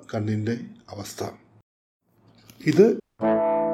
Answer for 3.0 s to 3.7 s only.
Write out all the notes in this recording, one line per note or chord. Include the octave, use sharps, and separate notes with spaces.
A2 E3 A3 D4 A4